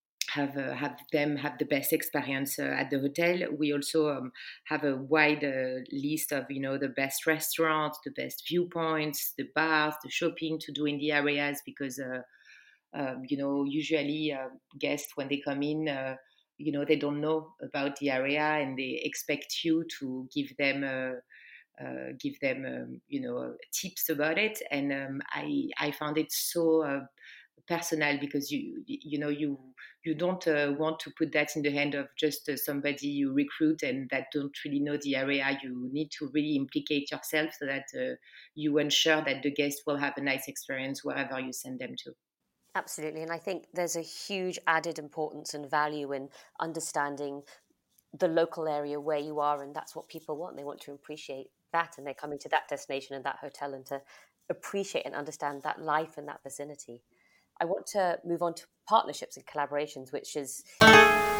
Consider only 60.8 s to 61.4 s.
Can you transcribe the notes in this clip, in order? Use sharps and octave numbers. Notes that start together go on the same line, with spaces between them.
A3
A4
G#4